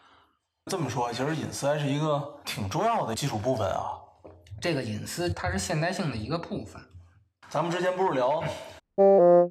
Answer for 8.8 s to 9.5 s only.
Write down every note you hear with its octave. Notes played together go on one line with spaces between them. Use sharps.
G3
F3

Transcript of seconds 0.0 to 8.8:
这么说，其实隐私还是一个挺重要的基础部分啊。这个隐私它是现代性的一个部分。咱们之前不是聊